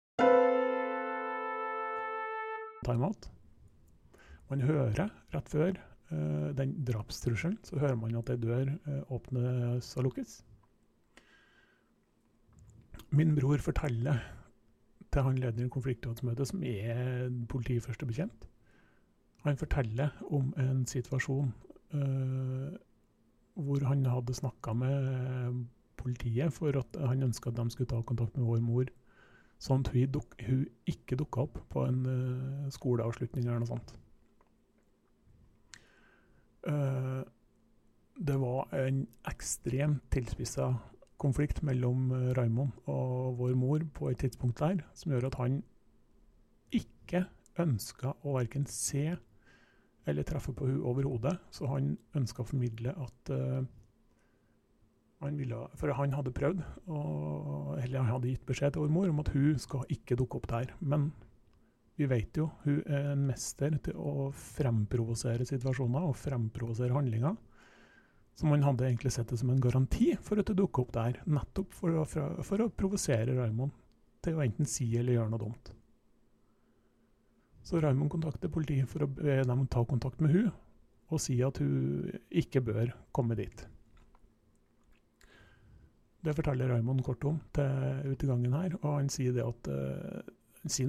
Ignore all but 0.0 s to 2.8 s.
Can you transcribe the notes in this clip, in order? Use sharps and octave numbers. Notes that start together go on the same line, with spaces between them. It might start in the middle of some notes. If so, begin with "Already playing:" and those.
C4 A4 B4 F5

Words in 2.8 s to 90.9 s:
timeout. Man hører rett før Eh, den drapstrusselen, så hører man at ei dør eh, åpnes og lukkes. Min bror forteller til han lederen i konfliktrådsmøtet, som er politiførstebetjent, han forteller om en situasjon uh, hvor han hadde snakka med politiet for at han ønska at de skulle ta kontakt med vår mor, sånn at hun, duk, hun ikke dukka opp på en uh, skoleavslutning eller noe sånt. Uh, det var en ekstremt tilspissa konflikt mellom uh, Raymond og vår mor på et tidspunkt der, som gjør at han ikke ønska å verken se eller treffe på henne overhodet. Så han ønska å formidle at uh, han ville, For han hadde prøvd, og, eller han hadde gitt beskjed til vår mor om at hun skal ikke dukke opp der. Men vi vet jo hun er en mester til å fremprovosere situasjoner og fremprovosere handlinger. Så man hadde egentlig sett det som en garanti for at det dukker opp der, nettopp for å, for, å provosere Raymond til å enten si eller gjøre noe dumt. Så Raymond kontakter politiet for å be dem ta kontakt med hun og si at hun ikke bør komme dit. Det forteller Raymond kort om til utegangen her, og han sier det at sier